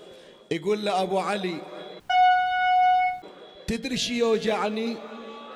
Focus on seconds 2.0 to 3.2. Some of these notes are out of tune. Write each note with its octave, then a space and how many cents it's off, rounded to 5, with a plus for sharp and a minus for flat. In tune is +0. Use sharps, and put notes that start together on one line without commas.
F#5 -15